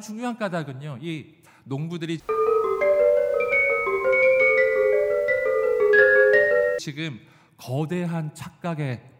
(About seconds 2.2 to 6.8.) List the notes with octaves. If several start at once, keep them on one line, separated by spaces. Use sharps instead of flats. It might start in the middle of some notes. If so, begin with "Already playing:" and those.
A4
A#4
G4
D5 C7
B4
C#5
A#4
D7
C#5 C#7
A#4
G4
C5
C#7
C5 D7
A4 C#7
C5 B6
G#4
D5
B4
C5 B6
A4
B4
G#4
G#6
C5 A6
G#4
D5 A#6
B4